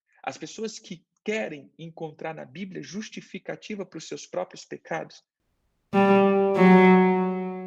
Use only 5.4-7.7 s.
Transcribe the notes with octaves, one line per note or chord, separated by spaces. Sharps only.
G3
F#3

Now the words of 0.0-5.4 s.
As pessoas que querem encontrar na Bíblia justificativa para os seus próprios pecados.